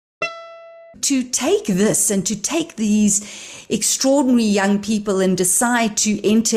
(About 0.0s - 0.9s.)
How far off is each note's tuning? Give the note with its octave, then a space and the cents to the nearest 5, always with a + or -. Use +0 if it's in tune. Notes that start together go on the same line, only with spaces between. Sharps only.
E5 +20